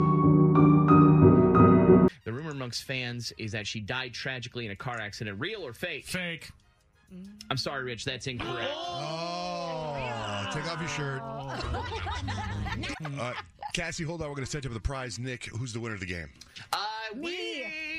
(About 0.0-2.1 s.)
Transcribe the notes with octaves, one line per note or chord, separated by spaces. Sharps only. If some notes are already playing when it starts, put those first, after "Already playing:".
Already playing: D#2 D3 F#3 C#6
D#2 D3 F#3
D#2 D3 F#3 D6
D#2 D3 F#3 D#6
C2 B2 F#3
C2 B2 F#3 D#6
B2 F#3